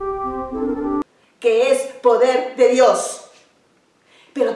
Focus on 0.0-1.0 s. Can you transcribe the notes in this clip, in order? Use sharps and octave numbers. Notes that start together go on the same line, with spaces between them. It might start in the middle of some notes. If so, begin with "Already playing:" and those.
Already playing: G4
C4
E4 A4
D4
A#4
C4
A4
D4
G4